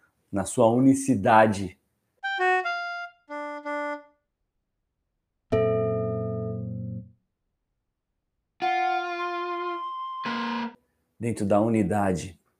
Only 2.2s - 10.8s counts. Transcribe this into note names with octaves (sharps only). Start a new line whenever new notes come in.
G5
F#4
F5
D4
D4
F#2 A#2 C4 A4 E5
F4 F#5
C6
A#3 B4